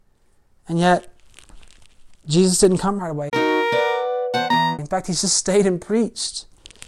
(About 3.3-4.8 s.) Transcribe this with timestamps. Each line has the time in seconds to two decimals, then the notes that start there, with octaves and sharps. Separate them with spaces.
3.33 D#4 F#4 A#4 C#5
3.72 B4 D5 F#5
4.34 E2 C5 F#5 A5
4.50 E3 B3 A#5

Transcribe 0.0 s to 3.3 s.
And yet, Jesus didn't come right away.